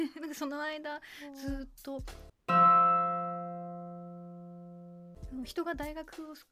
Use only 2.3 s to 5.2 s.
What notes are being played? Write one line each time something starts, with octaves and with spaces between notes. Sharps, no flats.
F3 E6